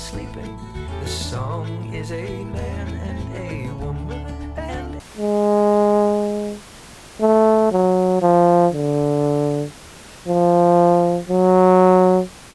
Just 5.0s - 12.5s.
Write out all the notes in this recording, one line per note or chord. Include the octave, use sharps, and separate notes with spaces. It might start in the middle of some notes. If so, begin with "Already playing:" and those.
G#3
A3
F#3
F3
D3
F3
F#3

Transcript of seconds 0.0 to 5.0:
sleeping, the song is a man and a woman and